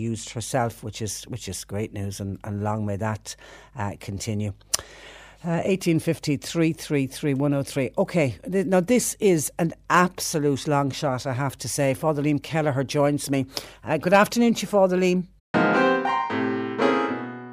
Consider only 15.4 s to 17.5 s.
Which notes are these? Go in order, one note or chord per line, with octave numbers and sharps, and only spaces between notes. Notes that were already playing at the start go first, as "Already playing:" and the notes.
E3 F3 G#3 A#3 B3 D#4
B3 C4 G4 C5
G5 A#5 C6
A2 C3
A3 A#3 C4 C#4 E4 G#4
B2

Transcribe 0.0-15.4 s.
used herself, which is which is great news, and, and long may that uh, continue. Uh, 1850 333 103. Okay, now this is an absolute long shot, I have to say. Father Liam Kelleher joins me. Uh, good afternoon to you, Father Liam.